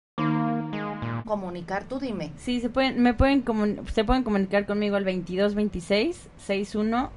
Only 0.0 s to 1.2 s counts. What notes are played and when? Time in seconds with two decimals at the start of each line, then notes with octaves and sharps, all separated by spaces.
0.18 D#3 A#3 D#4
0.73 G#3
1.02 A#2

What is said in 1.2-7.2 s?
comunicar, tú dime. Sí, se pueden me pueden comun- se pueden comunicar conmigo al 2226 61